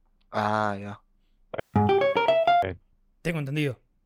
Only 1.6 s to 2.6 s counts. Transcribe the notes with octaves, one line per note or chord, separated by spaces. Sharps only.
G#2
G4
C#5
A#4
E5
F5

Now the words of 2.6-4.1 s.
Tengo entendido.